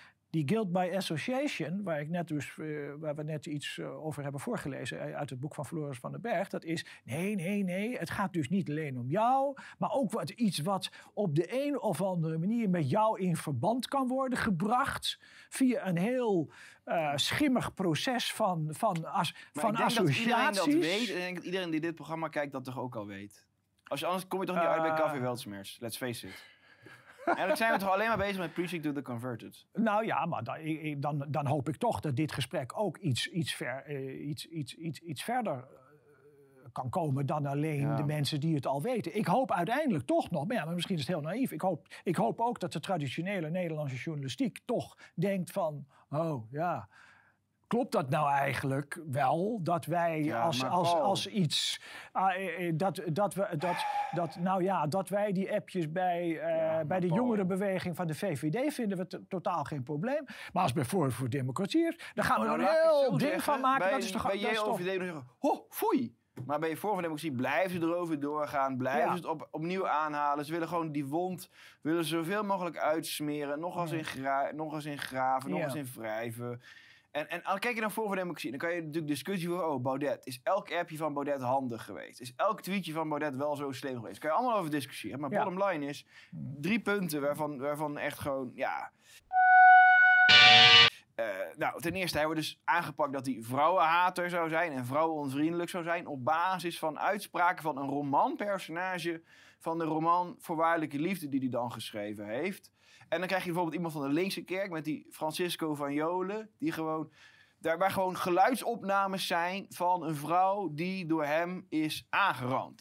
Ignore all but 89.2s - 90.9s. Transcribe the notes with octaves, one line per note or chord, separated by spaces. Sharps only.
F#5
A#4 D5